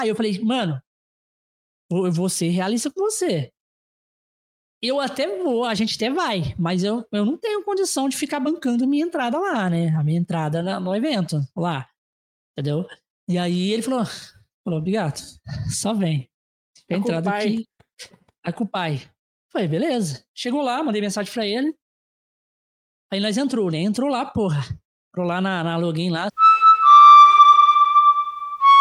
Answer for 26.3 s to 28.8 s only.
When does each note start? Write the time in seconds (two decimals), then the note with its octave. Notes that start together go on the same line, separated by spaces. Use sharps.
26.39 E6
26.84 D6
28.62 C#6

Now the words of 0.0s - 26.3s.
E eu falei, mano, eu vou ser realista com você eu até vou, a gente até vai, mas eu, eu não tenho condição de ficar bancando minha entrada lá, né? A minha entrada na, no evento lá. Entendeu? E aí ele falou: falou, obrigado, só vem. A entrada aqui. Tá com o pai. Falei, beleza. Chegou lá, mandei mensagem pra ele. Aí nós entrou, né? Entrou lá, porra. Entrou lá na, na login lá,